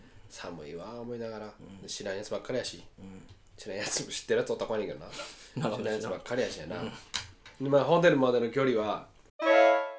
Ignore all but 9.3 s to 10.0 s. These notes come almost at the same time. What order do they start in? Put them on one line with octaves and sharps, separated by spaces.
D#5 E4 C#5 A4 F5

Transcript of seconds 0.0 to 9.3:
寒いわ思いながら、で知らんやつばっかりやし、知らんやつも知ってるやつおったこにいけどな。知らんやつばっかりやしやな、でまあ、ホテルまでの距離は